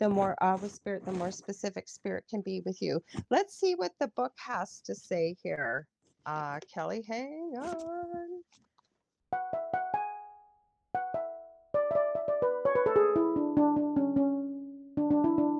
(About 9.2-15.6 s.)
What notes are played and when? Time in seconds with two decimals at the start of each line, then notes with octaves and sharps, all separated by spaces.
9.33 F#5
9.53 E5
9.74 F#5
9.94 G#5
10.95 F#5
11.14 E5
11.74 D5
11.91 E5
11.95 D5
12.15 E5
12.28 D5
12.42 B4
12.65 C#5
12.75 B4
12.86 A4
12.96 G#4
13.16 E4
13.36 D4
13.57 D4
13.76 D4
13.96 C#4
14.16 C#4
14.97 D4
15.11 D4
15.24 E4
15.38 D4